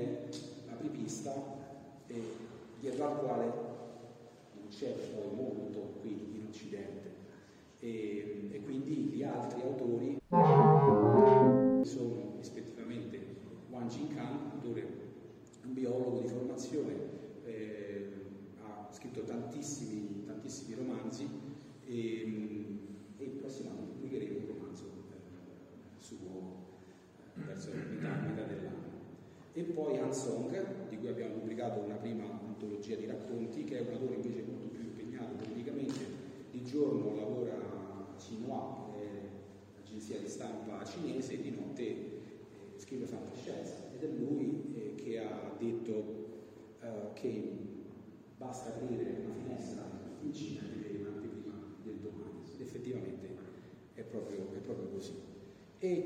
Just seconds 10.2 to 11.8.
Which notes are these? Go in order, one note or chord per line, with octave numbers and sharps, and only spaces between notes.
F3 G#3
D#3
C#3
D#3 G#3
C#3
G#2 G#3
A#2
C3 G#3
C4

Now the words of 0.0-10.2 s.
è apripista e dietro al quale non c'è poi molto qui in Occidente e, e, quindi gli altri autori